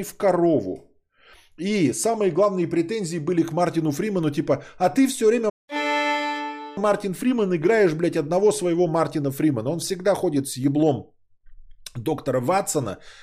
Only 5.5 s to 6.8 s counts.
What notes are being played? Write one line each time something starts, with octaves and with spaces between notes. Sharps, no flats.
D4 A4